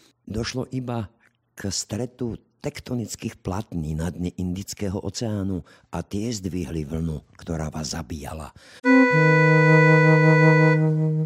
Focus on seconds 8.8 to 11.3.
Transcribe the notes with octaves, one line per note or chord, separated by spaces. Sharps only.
C4 B4
D#3